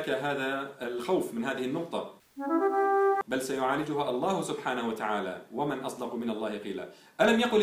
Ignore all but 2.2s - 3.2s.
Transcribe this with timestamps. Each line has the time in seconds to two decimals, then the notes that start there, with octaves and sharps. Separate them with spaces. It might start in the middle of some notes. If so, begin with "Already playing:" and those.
2.37 C#4
2.48 E4
2.60 G4
2.71 G4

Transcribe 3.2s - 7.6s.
بل سيعالجها الله سبحانه وتعالى. ومن أصدق من الله قيلا. ألم يقل